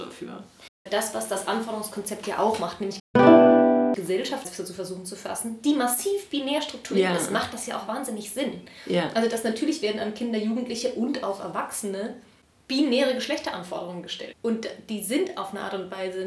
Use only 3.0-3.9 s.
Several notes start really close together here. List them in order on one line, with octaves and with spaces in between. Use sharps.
B3 G4 D4 E4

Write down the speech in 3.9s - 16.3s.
Gesellschaft zu versuchen zu fassen, die massiv binär strukturiert Ja. ist, macht das ja auch wahnsinnig Sinn. Ja. Also, dass natürlich werden an Kinder, Jugendliche und auch Erwachsene binäre Geschlechteranforderungen gestellt. Und die sind auf eine Art und Weise